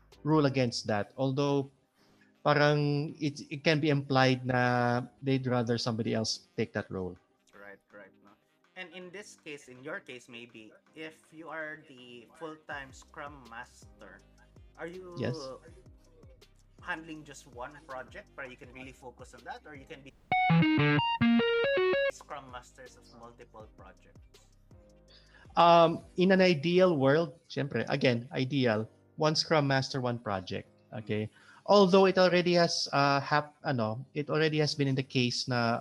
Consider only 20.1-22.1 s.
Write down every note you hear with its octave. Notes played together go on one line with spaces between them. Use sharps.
F#5
E3
D#4
D3
A#5
A#3
A#4
C#5
F#4
C#5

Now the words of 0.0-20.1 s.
rule against that. Although parang it, it can be implied na they'd rather somebody else take that role. Right, right. No? And in this case, in your case, maybe if you are the full-time Scrum Master, are you Yes. handling just one project where you can really focus on that, or you can be